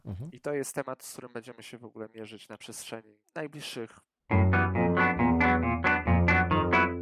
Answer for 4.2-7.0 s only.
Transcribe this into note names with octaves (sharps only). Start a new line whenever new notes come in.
F#2 A2
E3 G3 B3
F2 A#2
F#3 B3 D4
E2 A#2
F#3 B3 D4
A#2
F#3 B3 D4
F2 A#2
F#3 B3 D4
F2 D#3
F#3 B3 E4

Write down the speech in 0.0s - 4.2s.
Mhm. I to jest temat, z którym będziemy się w ogóle mierzyć na przestrzeni najbliższych